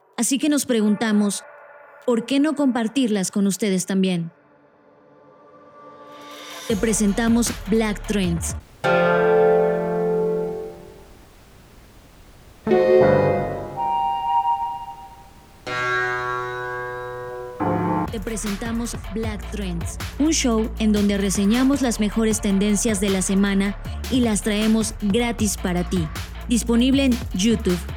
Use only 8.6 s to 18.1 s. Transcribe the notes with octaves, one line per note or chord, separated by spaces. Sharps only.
F3 G3 A3
A3 F#4 C5 D#5
G1 C#3 B4
G5 A#5
B2
D2 G#2 F3